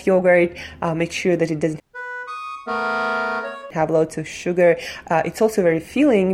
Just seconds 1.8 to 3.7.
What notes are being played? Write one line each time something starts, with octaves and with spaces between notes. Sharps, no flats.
B4
C#6 D#6
A3 B3 A#4
C#5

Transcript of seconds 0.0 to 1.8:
yogurt. Uh, make sure that it doesn't